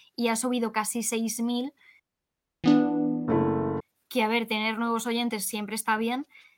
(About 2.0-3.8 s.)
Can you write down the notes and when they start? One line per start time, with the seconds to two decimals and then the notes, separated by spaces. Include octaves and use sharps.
2.64 E3 B3 D4
3.28 F#1 A3 E4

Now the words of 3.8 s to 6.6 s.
que a ver, tener nuevos oyentes siempre está bien,